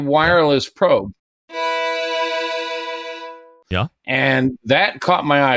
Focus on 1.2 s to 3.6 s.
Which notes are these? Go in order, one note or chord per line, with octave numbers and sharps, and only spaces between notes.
E4 B4